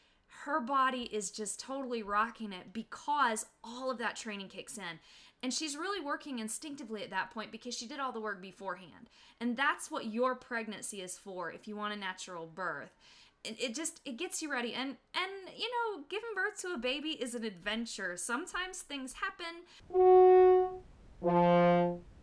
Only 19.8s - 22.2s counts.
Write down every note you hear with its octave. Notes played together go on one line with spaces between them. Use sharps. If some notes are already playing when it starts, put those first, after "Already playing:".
F#4
F3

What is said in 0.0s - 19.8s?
her body is just totally rocking it because all of that training kicks in. And she's really working instinctively at that point because she did all the work beforehand. And that's what your pregnancy is for if you want a natural birth it just it gets you ready and and you know giving birth to a baby is an adventure sometimes things happen